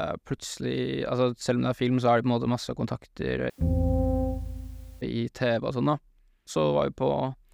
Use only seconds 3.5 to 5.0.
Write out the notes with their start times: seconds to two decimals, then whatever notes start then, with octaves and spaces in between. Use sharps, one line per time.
3.61 G#1 E2 C4